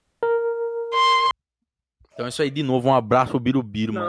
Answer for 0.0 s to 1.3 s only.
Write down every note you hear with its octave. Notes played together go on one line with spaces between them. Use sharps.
A#4
C6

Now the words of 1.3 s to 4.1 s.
Então é isso aí, de novo, um abraço pro Birubiru, mano.